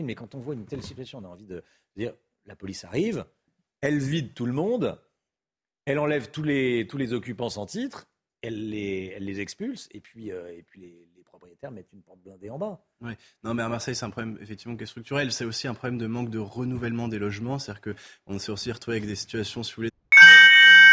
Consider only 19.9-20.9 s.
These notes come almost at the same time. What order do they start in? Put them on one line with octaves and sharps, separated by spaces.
C#7 G6 F#7 A#6